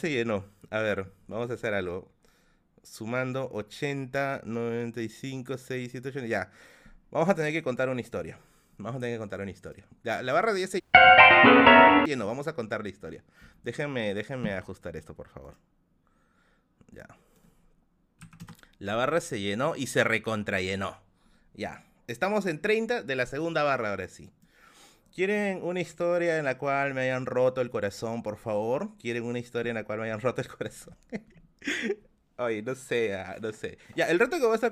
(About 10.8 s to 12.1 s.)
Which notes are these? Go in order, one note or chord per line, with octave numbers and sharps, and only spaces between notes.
C5 F5 F#5
D#5 G5 A5 C6
F4 D#5
B3 C#4 G#4 A4 B4
B3 A#4 C#5 E5 A#5
D4